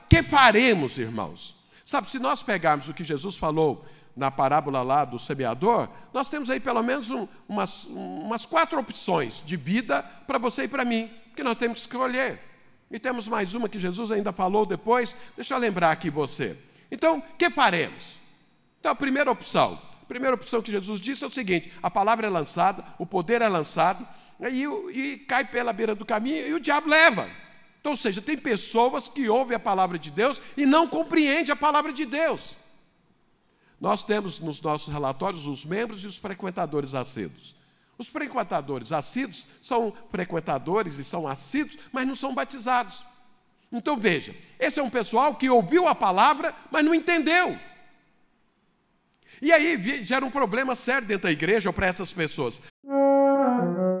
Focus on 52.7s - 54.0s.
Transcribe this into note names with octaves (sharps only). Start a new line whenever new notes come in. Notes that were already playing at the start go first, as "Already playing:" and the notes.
C#4
C#4
B3
F3
F#3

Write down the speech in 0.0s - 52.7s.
Que faremos, irmãos? Sabe, se nós pegarmos o que Jesus falou na parábola lá do semeador, nós temos aí pelo menos um, umas, umas quatro opções de vida para você e para mim, que nós temos que escolher. E temos mais uma que Jesus ainda falou depois, deixa eu lembrar aqui você. Então, que faremos? Então, a primeira opção, a primeira opção que Jesus disse é o seguinte: a palavra é lançada, o poder é lançado, e, e cai pela beira do caminho e o diabo leva. Então, ou seja, tem pessoas que ouvem a palavra de Deus e não compreendem a palavra de Deus. Nós temos nos nossos relatórios os membros e os frequentadores assíduos. Os frequentadores assíduos são frequentadores e são assíduos, mas não são batizados. Então veja, esse é um pessoal que ouviu a palavra, mas não entendeu. E aí gera um problema sério dentro da igreja ou para essas pessoas.